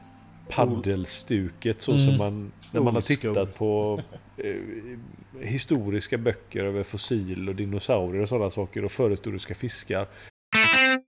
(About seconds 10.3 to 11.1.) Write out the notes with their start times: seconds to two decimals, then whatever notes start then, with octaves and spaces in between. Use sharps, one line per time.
10.55 A3
10.64 E4
10.73 C4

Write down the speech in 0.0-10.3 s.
paddelstuket så som Mm. man när man har tittat på eh, historiska böcker över fossil och dinosaurier och sådana saker och förhistoriska fiskar